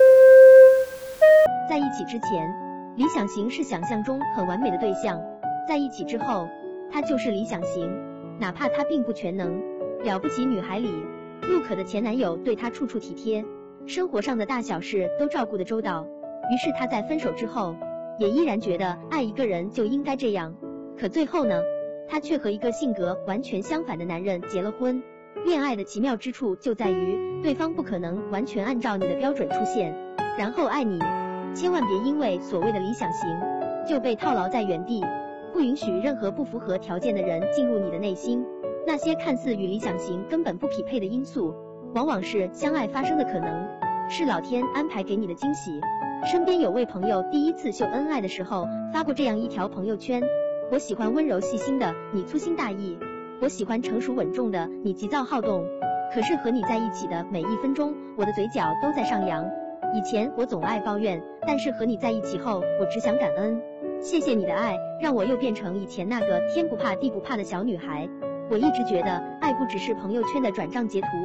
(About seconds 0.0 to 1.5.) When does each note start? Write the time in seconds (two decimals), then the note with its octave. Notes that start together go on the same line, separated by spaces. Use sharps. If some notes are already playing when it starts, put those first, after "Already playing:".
Already playing: C5
1.21 D#5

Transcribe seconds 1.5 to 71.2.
在一起之前，理想型是想象中很完美的对象；在一起之后，他就是理想型，哪怕他并不全能。了不起女孩里，陆可的前男友对她处处体贴，生活上的大小事都照顾得周到。于是她在分手之后，也依然觉得爱一个人就应该这样。可最后呢，她却和一个性格完全相反的男人结了婚。恋爱的奇妙之处就在于，对方不可能完全按照你的标准出现，然后爱你。千万别因为所谓的理想型，就被套牢在原地。不允许任何不符合条件的人进入你的内心。那些看似与理想型根本不匹配的因素，往往是相爱发生的可能，是老天安排给你的惊喜。身边有位朋友第一次秀恩爱的时候，发过这样一条朋友圈：我喜欢温柔细心的你，粗心大意。我喜欢成熟稳重的你，急躁好动。可是和你在一起的每一分钟，我的嘴角都在上扬。以前我总爱抱怨，但是和你在一起后，我只想感恩。谢谢你的爱，让我又变成以前那个天不怕地不怕的小女孩。我一直觉得，爱不只是朋友圈的转账截图